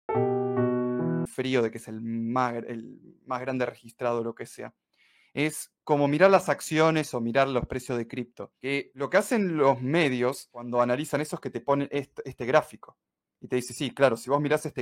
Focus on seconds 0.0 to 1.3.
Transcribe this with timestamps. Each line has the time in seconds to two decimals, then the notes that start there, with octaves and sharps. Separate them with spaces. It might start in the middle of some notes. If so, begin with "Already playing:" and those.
0.09 A4
0.14 B2 G4
0.57 B2 F#4
0.99 E3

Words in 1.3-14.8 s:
frío, de que es el más, el más grande registrado, lo que sea, es como mirar las acciones o mirar los precios de cripto. Que lo que hacen los medios cuando analizan eso es que te ponen este, este gráfico. Y te dice, sí, claro, si vos mirás este